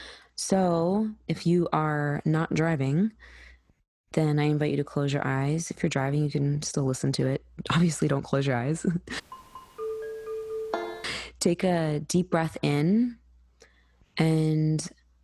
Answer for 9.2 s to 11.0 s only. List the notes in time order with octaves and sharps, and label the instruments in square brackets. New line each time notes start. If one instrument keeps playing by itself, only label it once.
[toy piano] C6
C6
A4
D5
A4
A4
[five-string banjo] F4 [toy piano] D5